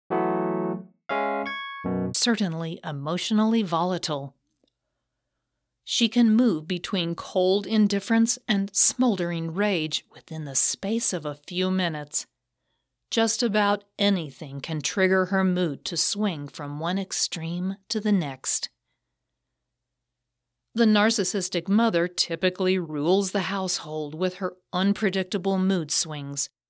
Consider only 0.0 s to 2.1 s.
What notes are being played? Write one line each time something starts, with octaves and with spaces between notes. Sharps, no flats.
E3 F#3 A3 B3
G#3 C#4 E5 F5
C#6 G#6
F#2 B2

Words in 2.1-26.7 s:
certainly emotionally volatile. She can move between cold indifference and smoldering rage within the space of a few minutes. Just about anything can trigger her mood to swing from one extreme to the next. The narcissistic mother typically rules the household with her unpredictable mood swings,